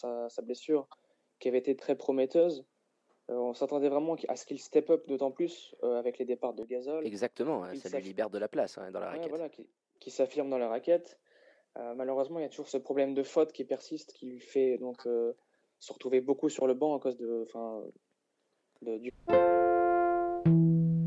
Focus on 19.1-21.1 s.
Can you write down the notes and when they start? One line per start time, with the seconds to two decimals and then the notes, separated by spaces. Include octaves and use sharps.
19.29 F4 A4 C5
20.46 E3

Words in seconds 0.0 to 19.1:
sa, sa blessure, qui avait été très prometteuse, on s'attendait vraiment à ce qu'il step up d'autant plus avec les départs de Gasol. Exactement, ça lui libère de la place hein, dans la raquette. voilà, qui, qui s'affirme dans la raquette. Euh, malheureusement, il y a toujours ce problème de faute qui persiste, qui lui fait donc euh, se retrouver beaucoup sur le banc à cause de, enfin, du